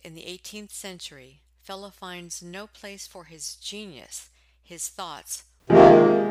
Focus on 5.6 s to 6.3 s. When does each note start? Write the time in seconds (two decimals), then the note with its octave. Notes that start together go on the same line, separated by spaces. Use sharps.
5.70 C3 D#3 F3 G#3 A#3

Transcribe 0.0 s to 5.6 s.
in the 18th century, Fela finds no place for his genius, his thoughts,